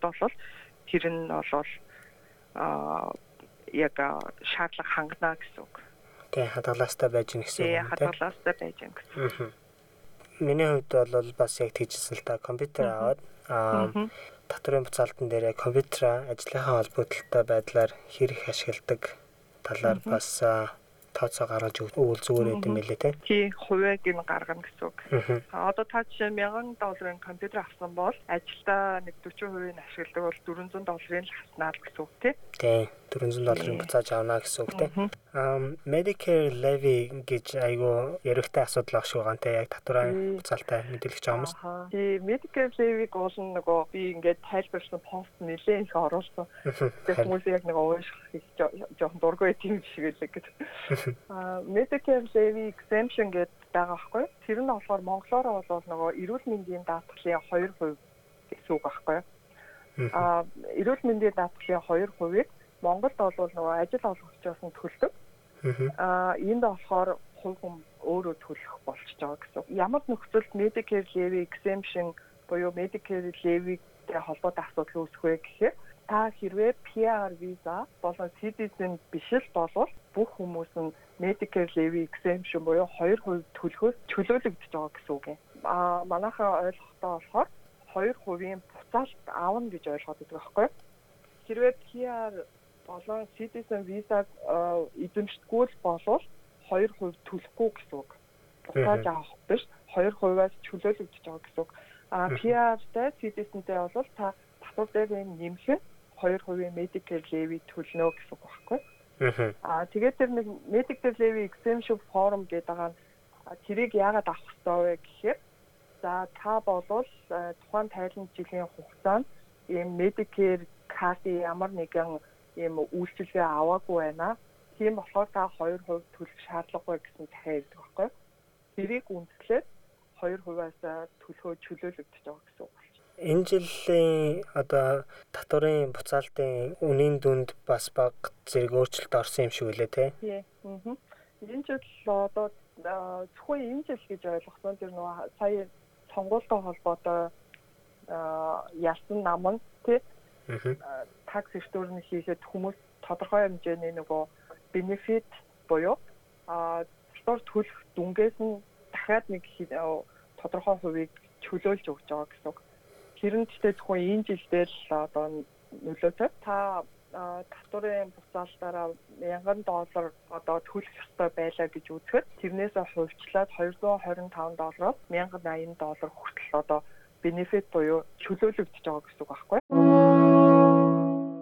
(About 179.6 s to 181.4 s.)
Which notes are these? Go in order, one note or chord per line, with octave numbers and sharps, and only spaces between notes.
E3 C#4